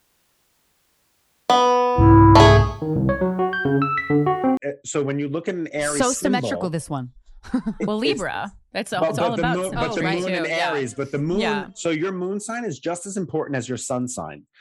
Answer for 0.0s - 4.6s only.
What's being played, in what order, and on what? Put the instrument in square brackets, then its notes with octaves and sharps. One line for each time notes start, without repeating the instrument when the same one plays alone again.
[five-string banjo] B3
[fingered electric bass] C2 G#2 [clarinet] E4
[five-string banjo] A3 G#4
[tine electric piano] D#3
C2
C#5
F#3
F#4
G6
C#3
E6
B6
D3
F#4
C4